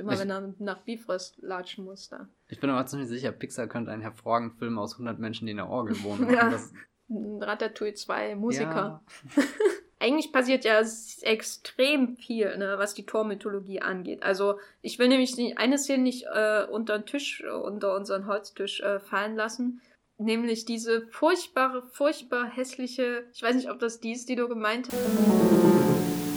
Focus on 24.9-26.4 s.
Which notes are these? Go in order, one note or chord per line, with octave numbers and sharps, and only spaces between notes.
B3
A3
G#3
F#3
F3
F3
F3
D3
D3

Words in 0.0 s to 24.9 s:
Immer ich, wenn er nach Bifrost latschen muss da. Ich bin aber ziemlich sicher, Pixar könnte einen hervorragenden Film aus 100 Menschen, die in der Orgel wohnen. ja. Das... Ratatouille 2, Musiker. Ja. Eigentlich passiert ja extrem viel, ne, was die Tormythologie angeht. Also ich will nämlich eine Szene nicht äh, unter den Tisch, unter unseren Holztisch äh, fallen lassen. Nämlich diese furchtbare, furchtbar hässliche, ich weiß nicht, ob das die ist, die du gemeint